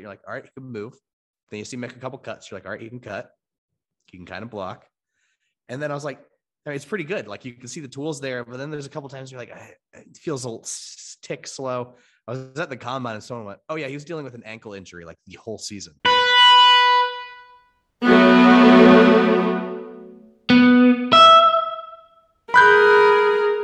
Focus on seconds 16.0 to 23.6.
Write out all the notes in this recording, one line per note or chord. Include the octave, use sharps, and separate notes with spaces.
B4
F#3 A3 B3
B3
E5
G#4 A#4 B5 F#6 G6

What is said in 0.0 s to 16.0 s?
You're like, "All right, he can move." Then you see him make a couple cuts. You're like, "All right, he can cut. He can kind of block." And then I was like, I mean, it's pretty good. Like you can see the tools there, but then there's a couple times you're like, it feels a tick slow. I was at the combine and someone went, Oh, yeah, he was dealing with an ankle injury like the whole season.